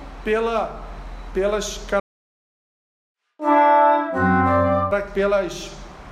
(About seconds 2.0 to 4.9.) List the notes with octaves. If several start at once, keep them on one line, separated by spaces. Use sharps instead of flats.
D4 E4
F#2 C4 F#4
D5